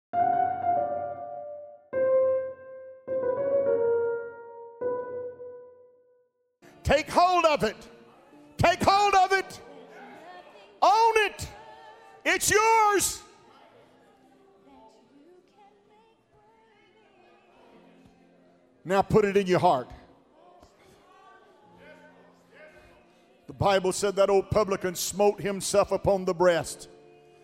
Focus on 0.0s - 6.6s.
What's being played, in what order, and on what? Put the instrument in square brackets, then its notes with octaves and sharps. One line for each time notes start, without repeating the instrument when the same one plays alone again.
[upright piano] F5
F#5
F#5
F5
D5
C5
C5
B4
C#5
C#5
A#4
B4